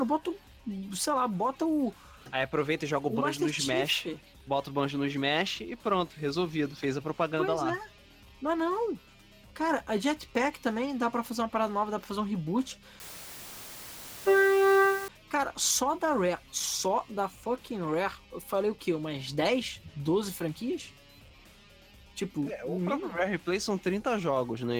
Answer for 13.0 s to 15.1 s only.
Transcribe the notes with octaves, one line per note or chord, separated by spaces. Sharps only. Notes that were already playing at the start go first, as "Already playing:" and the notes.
G4